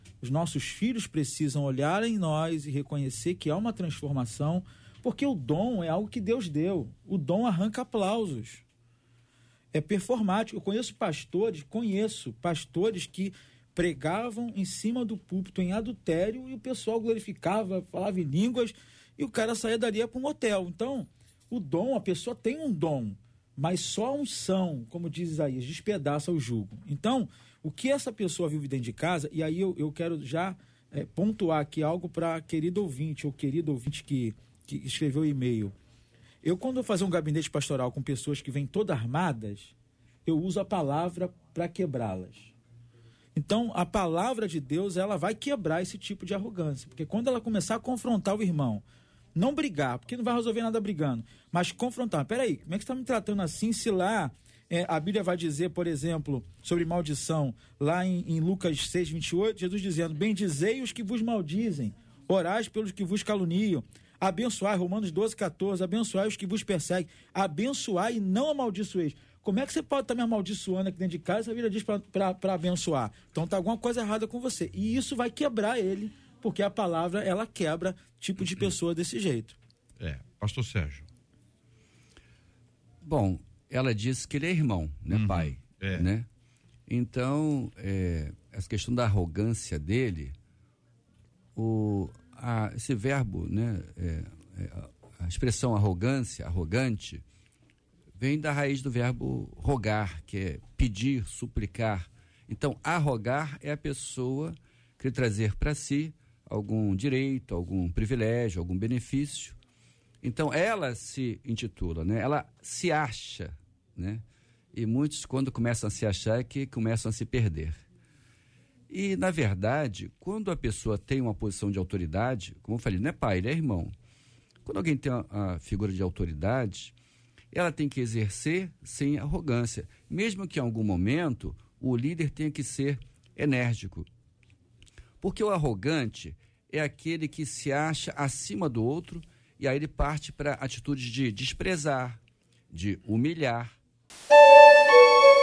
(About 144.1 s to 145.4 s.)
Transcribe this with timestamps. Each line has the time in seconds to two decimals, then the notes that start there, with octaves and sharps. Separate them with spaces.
144.30 D5 A5
144.44 C#5
144.56 D5
144.91 B4 C#6
145.22 C#5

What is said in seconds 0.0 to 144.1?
Os nossos filhos precisam olhar em nós e reconhecer que há uma transformação, porque o dom é algo que Deus deu. O dom arranca aplausos. É performático. Eu conheço pastores, conheço pastores que pregavam em cima do púlpito em adultério e o pessoal glorificava, falava em línguas e o cara saía dali para um hotel. Então, o dom, a pessoa tem um dom mas só a unção, como diz Isaías, despedaça o jugo. Então, o que essa pessoa vive dentro de casa, e aí eu, eu quero já é, pontuar aqui algo para querido ouvinte, ou querido ouvinte que, que escreveu e-mail. Eu, quando eu fazer um gabinete pastoral com pessoas que vêm todas armadas, eu uso a palavra para quebrá-las. Então, a palavra de Deus, ela vai quebrar esse tipo de arrogância, porque quando ela começar a confrontar o irmão, não brigar, porque não vai resolver nada brigando, mas confrontar. Peraí, como é que você está me tratando assim se lá é, a Bíblia vai dizer, por exemplo, sobre maldição, lá em, em Lucas 6, 28, Jesus dizendo: Bendizei os que vos maldizem, orais pelos que vos caluniam, abençoai, Romanos 12, 14, abençoai os que vos perseguem, abençoai e não amaldiçoeis. Como é que você pode estar me amaldiçoando aqui dentro de casa? A Bíblia diz para abençoar. Então tá alguma coisa errada com você. E isso vai quebrar ele porque a palavra ela quebra tipo de pessoa desse jeito. É, pastor Sérgio. Bom, ela disse que ele é irmão, né, uhum, pai, é. né? Então, é, essa questão da arrogância dele, o, a, esse verbo, né, é, é a expressão arrogância, arrogante, vem da raiz do verbo rogar, que é pedir, suplicar. Então, arrogar é a pessoa querer trazer para si algum direito, algum privilégio, algum benefício. Então ela se intitula, né? Ela se acha, né? E muitos quando começam a se achar é que começam a se perder. E na verdade, quando a pessoa tem uma posição de autoridade, como eu falei, não é pai, ele é irmão. Quando alguém tem a, a figura de autoridade, ela tem que exercer sem arrogância, mesmo que em algum momento o líder tenha que ser enérgico, porque o arrogante é aquele que se acha acima do outro e aí ele parte para atitudes de desprezar, de humilhar.